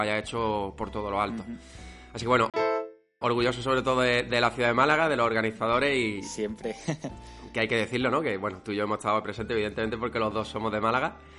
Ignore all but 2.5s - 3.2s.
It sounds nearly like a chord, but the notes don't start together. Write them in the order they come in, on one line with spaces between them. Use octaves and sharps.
E4 A4 C5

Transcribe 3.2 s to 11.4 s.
orgulloso sobre todo de, la ciudad de Málaga, de los organizadores y... Siempre. que hay que decirlo, ¿no? Que bueno, tú y yo hemos estado presentes evidentemente porque los dos somos de Málaga.